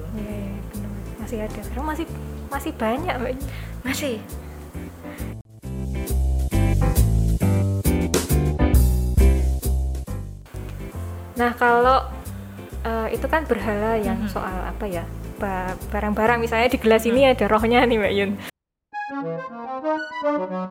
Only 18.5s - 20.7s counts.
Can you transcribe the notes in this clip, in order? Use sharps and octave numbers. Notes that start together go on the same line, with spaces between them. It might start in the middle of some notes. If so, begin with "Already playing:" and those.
G#5
C#4
E3
C5
A#3
C4
D#4
F#6
B5
D4
F#3
F#3